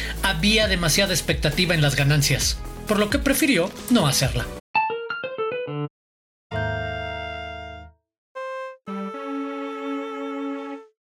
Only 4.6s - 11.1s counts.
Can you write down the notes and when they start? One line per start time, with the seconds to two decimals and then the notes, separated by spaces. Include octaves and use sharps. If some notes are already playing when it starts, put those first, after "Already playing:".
4.75 A5
4.90 A#4
5.10 F6
5.24 C5
5.38 A4
5.52 B4
5.67 D3
6.52 D#2 G#2 A#3 A4 E5 F5 A#5 G6
8.36 C5
8.88 G3 A4
9.14 C#4